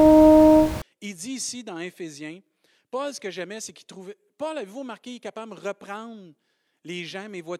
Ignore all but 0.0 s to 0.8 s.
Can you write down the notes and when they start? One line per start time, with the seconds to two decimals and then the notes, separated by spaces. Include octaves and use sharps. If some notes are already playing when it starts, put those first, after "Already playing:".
Already playing: D#4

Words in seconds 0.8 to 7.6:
il dit ici dans Éphésiens, Paul, ce que j'aimais, c'est qu'il trouvait. Paul, avez-vous remarqué, il est capable de reprendre les gens, mais